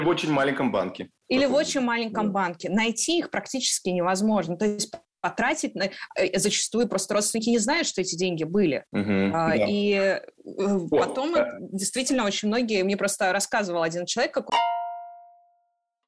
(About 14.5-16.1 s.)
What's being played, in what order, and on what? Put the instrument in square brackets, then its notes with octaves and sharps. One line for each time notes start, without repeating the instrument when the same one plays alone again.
[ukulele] F5 F#5 A#5 B5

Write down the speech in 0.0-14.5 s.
в очень маленьком банке. Или в очень маленьком да. банке. Найти их практически невозможно. То есть потратить, на... Э, зачастую просто родственники не знают, что эти деньги были. Угу, а, да. И э, потом О, действительно очень многие, мне просто рассказывал один человек, как